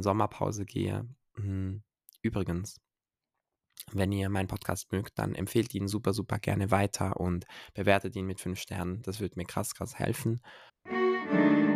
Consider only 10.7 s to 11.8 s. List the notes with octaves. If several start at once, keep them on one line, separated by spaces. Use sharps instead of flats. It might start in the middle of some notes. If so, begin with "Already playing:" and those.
A#3 F#4
D#3 F#3 G#3 A3 D4